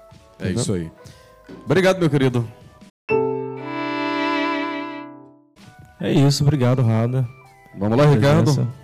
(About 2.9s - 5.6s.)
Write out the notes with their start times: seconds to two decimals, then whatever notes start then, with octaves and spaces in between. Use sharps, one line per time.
3.09 C3 A4 E7
3.61 D4 E4